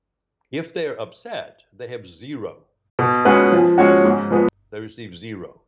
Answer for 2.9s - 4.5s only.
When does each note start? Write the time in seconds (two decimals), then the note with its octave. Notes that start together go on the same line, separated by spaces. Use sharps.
2.99 B2
3.25 G#3 C#4 F#4 B4
3.52 F3
3.78 G#3 C#4 F#4 C#5
4.04 G#2
4.31 F3 G#3 B3